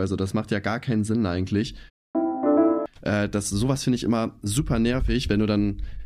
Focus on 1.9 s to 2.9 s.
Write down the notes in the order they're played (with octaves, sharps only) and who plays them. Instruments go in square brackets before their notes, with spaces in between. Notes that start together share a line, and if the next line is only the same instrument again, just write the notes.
[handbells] C4 [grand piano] E4
[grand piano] D4 [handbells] F4 A4 D5
[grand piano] E4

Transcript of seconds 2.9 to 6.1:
Äh, das, sowas finde ich immer super nervig, wenn du dann